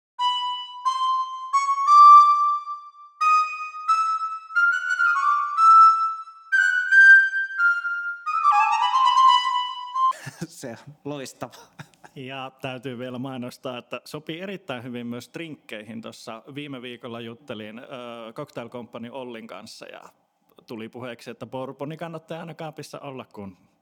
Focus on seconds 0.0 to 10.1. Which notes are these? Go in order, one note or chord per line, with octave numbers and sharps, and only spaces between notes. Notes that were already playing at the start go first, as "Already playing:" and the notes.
B5
C6
C#6
D6
D#6
E6
F6
F#6
F#6
F6
D#6
C#6
D6
E6
G6
F#6
G6
F6
D#6
E6
D6
G#5
A5
A#5
B5
C6
B5
C6
B5
C6